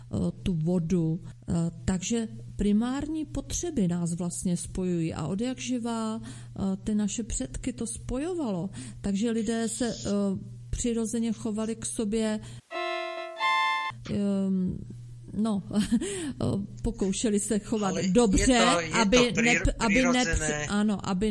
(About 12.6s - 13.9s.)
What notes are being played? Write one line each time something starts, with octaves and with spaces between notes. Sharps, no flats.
F4 E5
A5 C6